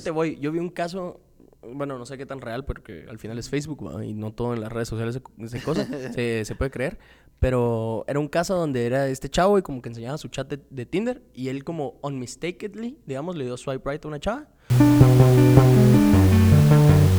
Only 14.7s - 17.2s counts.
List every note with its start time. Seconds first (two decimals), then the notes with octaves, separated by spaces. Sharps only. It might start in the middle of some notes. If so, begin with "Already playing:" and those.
Already playing: B2
14.80 D4
15.00 B2
15.19 B2
15.37 D4
15.56 B2
15.76 G#3
15.94 D4
16.13 F#2
16.32 A3
16.52 D3
16.71 D3
16.89 F#2